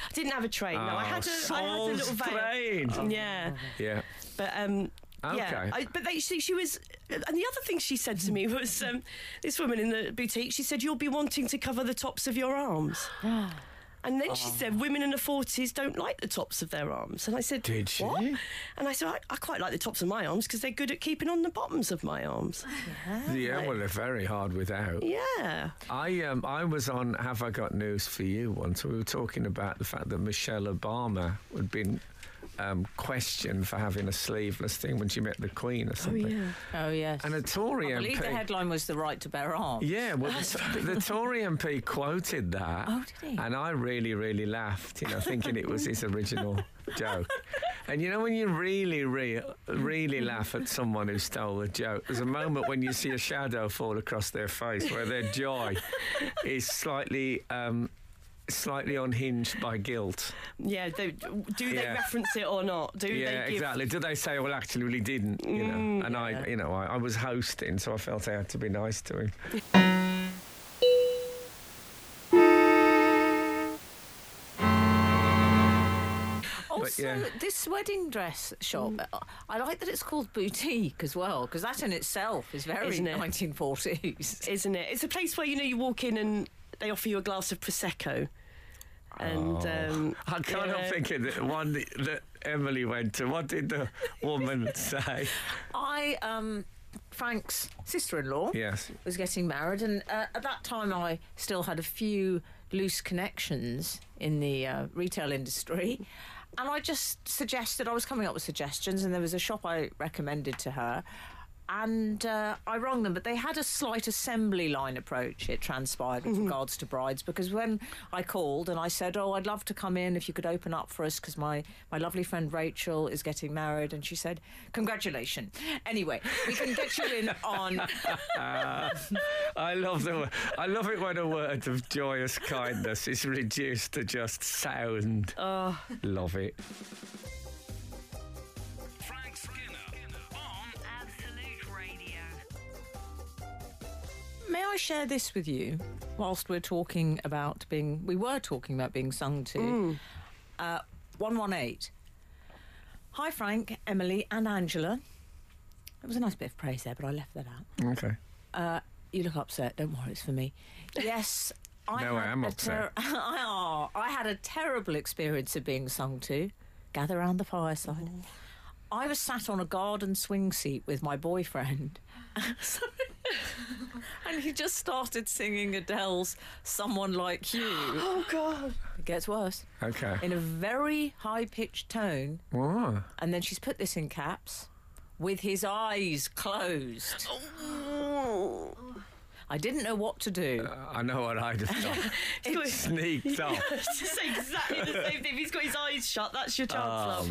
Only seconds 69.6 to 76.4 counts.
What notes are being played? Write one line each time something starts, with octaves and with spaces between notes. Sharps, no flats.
F#3
B4
D#4 F4 A4
F#2 A2 D#3 A3 G4 C6